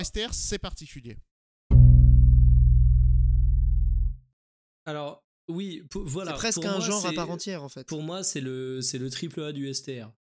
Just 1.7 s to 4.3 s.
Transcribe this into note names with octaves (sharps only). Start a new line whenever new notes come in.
E1 B1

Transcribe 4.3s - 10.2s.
Alors oui, pour- voilà. c'est presque pour un moi, genre à part entière, en fait. Pour moi c'est le c'est le triple A du STR.